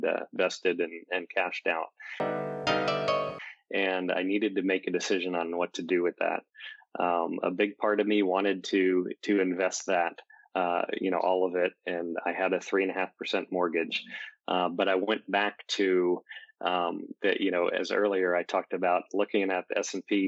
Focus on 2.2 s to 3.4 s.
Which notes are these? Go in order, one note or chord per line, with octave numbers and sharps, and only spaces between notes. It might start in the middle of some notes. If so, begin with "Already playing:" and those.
Already playing: D3 G3 B3 D#4 E5 F#5
D3 G3 B3 D#4 D#5 F5
D5 E5
C#5 D#5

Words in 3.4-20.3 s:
and I needed to make a decision on what to do with that. Um, a big part of me wanted to to invest that, uh, you know, all of it, and I had a three and a half percent mortgage. Uh, but I went back to um, that, you know, as earlier I talked about looking at the S and P